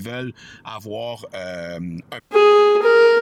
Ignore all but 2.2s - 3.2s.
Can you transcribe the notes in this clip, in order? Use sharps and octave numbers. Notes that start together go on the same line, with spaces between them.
G#4
A#4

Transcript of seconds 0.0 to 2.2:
veulent avoir euh, un